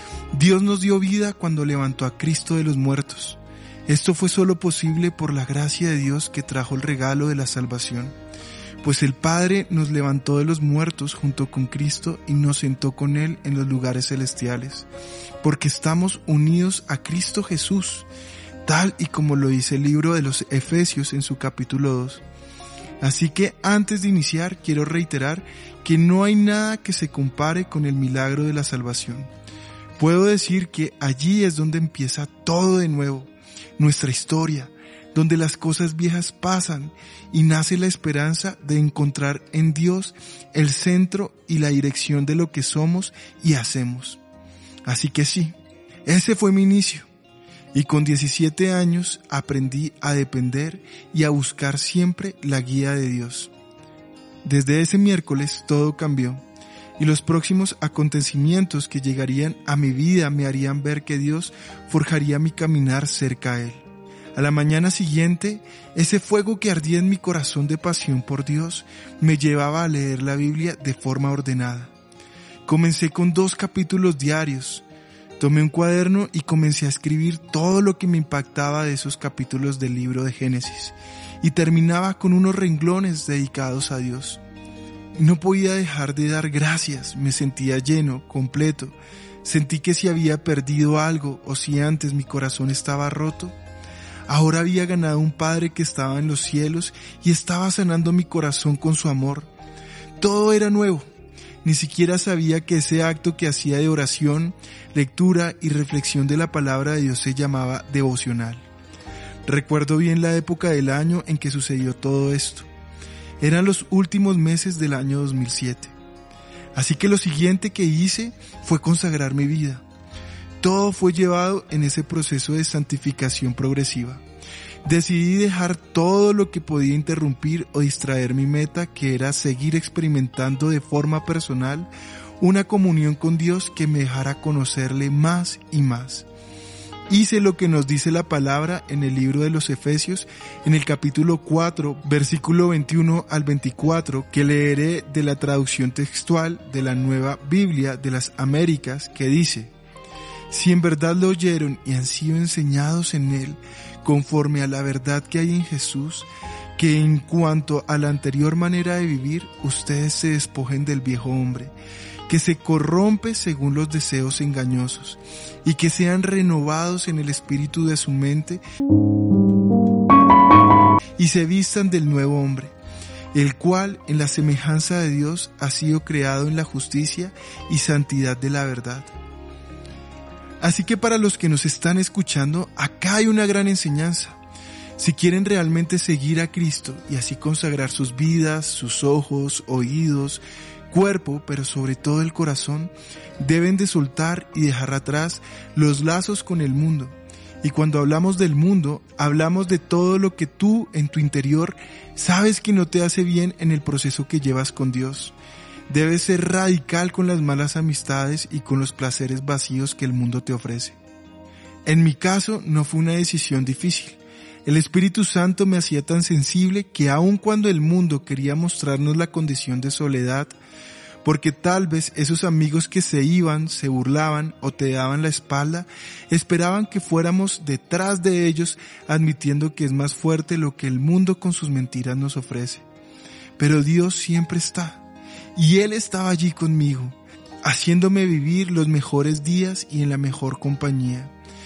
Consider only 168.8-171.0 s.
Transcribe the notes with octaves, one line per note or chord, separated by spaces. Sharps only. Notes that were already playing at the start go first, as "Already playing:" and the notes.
Already playing: C#4
G#2
G3
A#3
C#4 C#6
B5
G#2 C#6
B5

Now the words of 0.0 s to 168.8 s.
Dios nos dio vida cuando levantó a Cristo de los muertos. Esto fue solo posible por la gracia de Dios que trajo el regalo de la salvación. Pues el Padre nos levantó de los muertos junto con Cristo y nos sentó con Él en los lugares celestiales, porque estamos unidos a Cristo Jesús, tal y como lo dice el libro de los Efesios en su capítulo 2. Así que antes de iniciar quiero reiterar que no hay nada que se compare con el milagro de la salvación. Puedo decir que allí es donde empieza todo de nuevo, nuestra historia, donde las cosas viejas pasan y nace la esperanza de encontrar en Dios el centro y la dirección de lo que somos y hacemos. Así que sí, ese fue mi inicio. Y con 17 años aprendí a depender y a buscar siempre la guía de Dios. Desde ese miércoles todo cambió y los próximos acontecimientos que llegarían a mi vida me harían ver que Dios forjaría mi caminar cerca a Él. A la mañana siguiente, ese fuego que ardía en mi corazón de pasión por Dios me llevaba a leer la Biblia de forma ordenada. Comencé con dos capítulos diarios. Tomé un cuaderno y comencé a escribir todo lo que me impactaba de esos capítulos del libro de Génesis y terminaba con unos renglones dedicados a Dios. No podía dejar de dar gracias, me sentía lleno, completo. Sentí que si había perdido algo o si antes mi corazón estaba roto, ahora había ganado un Padre que estaba en los cielos y estaba sanando mi corazón con su amor. Todo era nuevo. Ni siquiera sabía que ese acto que hacía de oración, lectura y reflexión de la palabra de Dios se llamaba devocional. Recuerdo bien la época del año en que sucedió todo esto. Eran los últimos meses del año 2007. Así que lo siguiente que hice fue consagrar mi vida. Todo fue llevado en ese proceso de santificación progresiva. Decidí dejar todo lo que podía interrumpir o distraer mi meta, que era seguir experimentando de forma personal una comunión con Dios que me dejara conocerle más y más. Hice lo que nos dice la palabra en el libro de los Efesios, en el capítulo 4, versículo 21 al 24, que leeré de la traducción textual de la nueva Biblia de las Américas, que dice, Si en verdad lo oyeron y han sido enseñados en él, conforme a la verdad que hay en Jesús, que en cuanto a la anterior manera de vivir, ustedes se despojen del viejo hombre, que se corrompe según los deseos engañosos, y que sean renovados en el espíritu de su mente